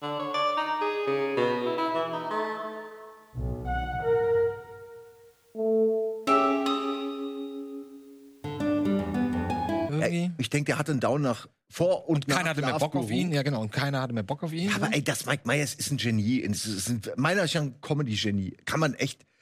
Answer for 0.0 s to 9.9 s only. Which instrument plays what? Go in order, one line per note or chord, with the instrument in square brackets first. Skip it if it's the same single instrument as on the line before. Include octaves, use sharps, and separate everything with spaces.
[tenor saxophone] D3
C#5
D5
D#4
G#4
C#3
B2
E4
E4
E3
D#4
A3
[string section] B1
F#5
A#4
[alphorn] A3
[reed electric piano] C#4 G#4 [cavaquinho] G4 E5
[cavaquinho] D#6
[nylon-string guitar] D3
D4
G3
E2
B3
F2
G#5
E4